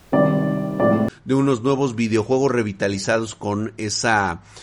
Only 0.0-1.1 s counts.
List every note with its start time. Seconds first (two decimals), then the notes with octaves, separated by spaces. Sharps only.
0.12 C3 D#3 G3 C4 D5
0.79 A2 F3 G#3 C4 D5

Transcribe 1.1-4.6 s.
de unos nuevos videojuegos revitalizados con esa